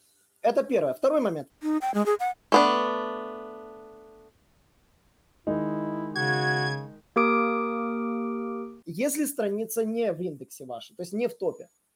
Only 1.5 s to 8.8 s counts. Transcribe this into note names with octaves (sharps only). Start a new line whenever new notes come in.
D#4
G5
G#3
G#4
F#5
A3 B3 D4
D#3 G#3 D#4 E4
C#3 F#4 G#6
A#3 G4 A#4 D6 D#6 D7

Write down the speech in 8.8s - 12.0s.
Если страница не в индексе вашей, то есть не в топе,